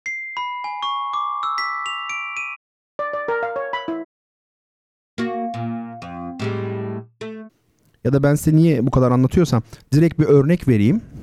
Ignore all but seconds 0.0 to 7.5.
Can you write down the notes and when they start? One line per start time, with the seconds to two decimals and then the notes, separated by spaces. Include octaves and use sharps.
0.06 C7
0.37 B5
0.64 G#5
0.83 C#6
1.13 D6
1.43 E6
1.58 B6
1.86 F7
2.09 D7
2.37 D#7
2.99 D5
3.13 D5
3.28 A#4
3.43 F5
3.56 C#5
3.73 B5
3.88 E4
5.18 A#3 F#4
5.54 A#2
6.02 F2
6.39 A2 G3 G#3
7.21 A3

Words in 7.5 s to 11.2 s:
Ya da ben size niye bu kadar anlatıyorsam direkt bir örnek vereyim.